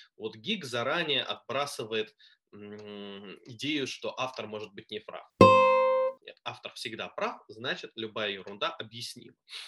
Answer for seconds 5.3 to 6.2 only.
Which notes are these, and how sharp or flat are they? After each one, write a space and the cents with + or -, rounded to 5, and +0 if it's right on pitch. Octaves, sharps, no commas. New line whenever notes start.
C5 -5 A#5 +30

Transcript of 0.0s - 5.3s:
Вот Гиг заранее отбрасывает идею, что автор может быть не прав.